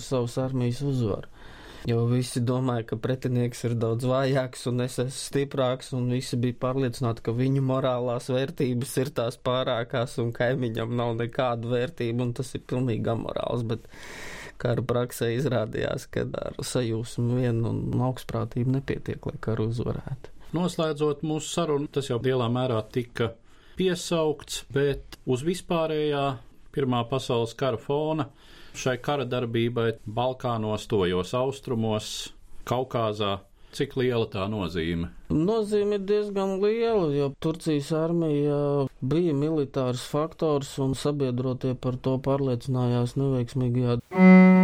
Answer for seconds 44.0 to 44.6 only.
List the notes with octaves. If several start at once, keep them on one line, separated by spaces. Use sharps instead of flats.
F#3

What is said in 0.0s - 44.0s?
savas armijas uzvaru. Jo visi domāja, ka pretinieks ir daudz vājāks un es esmu stiprāks, un visi bija pārliecināti, ka viņu morālās vērtības ir tās pārākās, un kaimiņam nav nekādu vērtību, un tas ir pilnīgi amorāls. Bet kara praksē izrādījās, ka ar sajūsmu vien un augstprātību nepietiek, lai karu uzvarētu. Noslēdzot mūsu sarunu, tas jau lielā mērā tika piesaukts, bet uz vispārējā Pirmā pasaules kara fona šai kara darbībai Balkānos, tojos austrumos, Kaukāzā. Cik liela tā nozīme? Nozīme ir diezgan liela, jo Turcijas armija bija militārs faktors un sabiedrotie par to pārliecinājās neveiksmīgajā